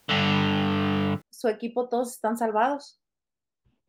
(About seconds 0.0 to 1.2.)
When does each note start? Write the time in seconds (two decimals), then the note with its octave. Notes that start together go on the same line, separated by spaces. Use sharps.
0.09 G2 D3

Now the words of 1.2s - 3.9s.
Su equipo todos están salvados.